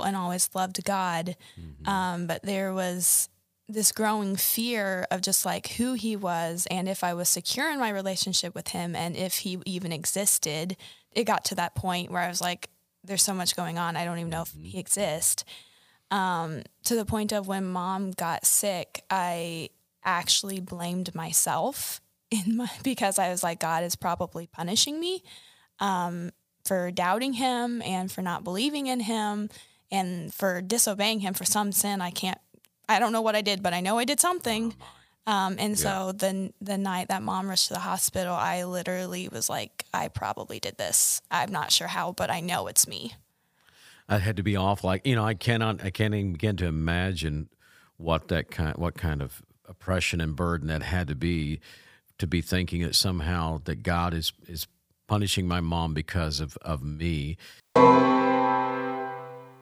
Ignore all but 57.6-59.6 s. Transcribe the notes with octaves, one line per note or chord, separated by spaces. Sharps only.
C3 C4 B4 A5 B5 C#6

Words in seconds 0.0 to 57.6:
and always loved God. Um, but there was this growing fear of just like who he was and if I was secure in my relationship with him and if he even existed. It got to that point where I was like, there's so much going on. I don't even know if he exists. Um, to the point of when mom got sick, I actually blamed myself in my because I was like, God is probably punishing me um, for doubting him and for not believing in him and for disobeying him for some sin. I can't. I don't know what I did, but I know I did something. Um, and so the the night that mom rushed to the hospital, I literally was like, I probably did this. I'm not sure how, but I know it's me. I had to be off like you know I cannot I can't even begin to imagine what that kind what kind of oppression and burden that had to be to be thinking that somehow that God is is punishing my mom because of of me,